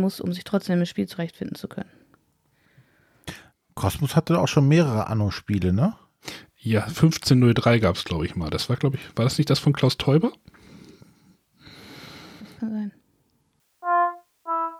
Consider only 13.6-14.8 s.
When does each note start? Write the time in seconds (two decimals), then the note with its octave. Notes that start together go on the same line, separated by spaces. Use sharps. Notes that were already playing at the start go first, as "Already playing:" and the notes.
13.85 F4
14.47 E4